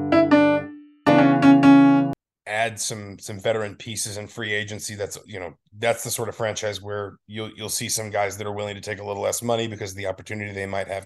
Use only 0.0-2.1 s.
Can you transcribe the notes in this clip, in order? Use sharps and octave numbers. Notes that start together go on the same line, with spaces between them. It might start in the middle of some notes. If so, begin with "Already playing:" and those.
Already playing: G2 D3
E4
D4
C#3 E3 B3 D4
C#4
C#4
C#4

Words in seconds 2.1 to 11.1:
add some some veteran pieces in free agency. That's you know that's the sort of franchise where you'll you'll see some guys that are willing to take a little less money because of the opportunity they might have